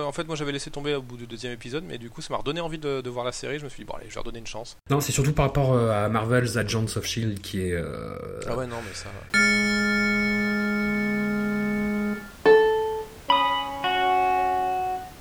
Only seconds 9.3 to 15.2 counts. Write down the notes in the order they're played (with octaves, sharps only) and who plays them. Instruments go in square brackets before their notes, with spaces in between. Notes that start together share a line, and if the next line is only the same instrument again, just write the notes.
[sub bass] D#1 [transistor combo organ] G#3 [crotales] F6 A6 C#7
[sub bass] G1
[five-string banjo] A4
[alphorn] C#4 [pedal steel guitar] B5 D#6
[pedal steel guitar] F#4